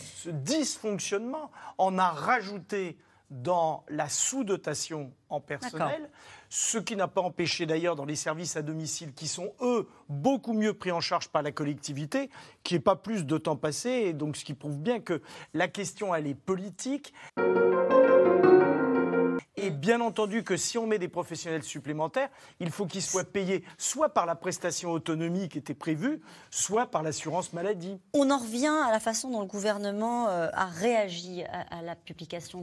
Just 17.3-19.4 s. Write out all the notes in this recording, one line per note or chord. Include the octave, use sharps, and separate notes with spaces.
F#3 A#4
F#3 A#4
A#3 C5
C#4 C5
A#4
F#3 C5
F#3 F4
D#3 F#4
C#4 A#4
C4 A#4
F3 A#4
C4 A#4